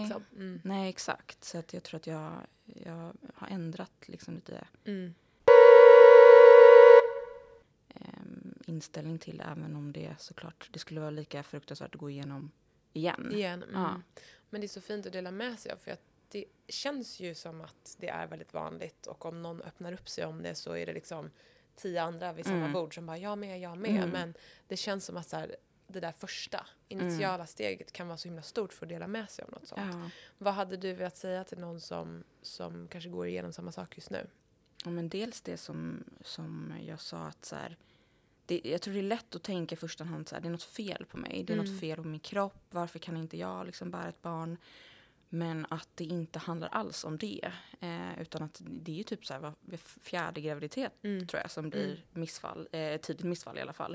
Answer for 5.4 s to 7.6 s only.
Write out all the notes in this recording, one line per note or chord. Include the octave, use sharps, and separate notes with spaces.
A#4 B4 C#5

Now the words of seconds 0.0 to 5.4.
liksom. Mm. Nej, exakt. Så att jag tror att jag, jag har ändrat liksom lite Mm.